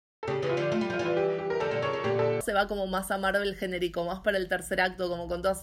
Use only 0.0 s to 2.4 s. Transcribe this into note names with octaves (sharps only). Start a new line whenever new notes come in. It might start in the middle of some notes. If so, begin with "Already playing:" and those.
A4
C#3 G4
C#3 E3
F4
D3 F3
A3 F4
G3
F3 F4
E3 G3
F4
G4
G4
A#4
D3 F3 A4
A#2 D3
C#3 C#5
C#3
A#2 D3 G4
A4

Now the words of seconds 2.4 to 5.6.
Se va como más a Marvel genérico, más para el tercer acto, como con todas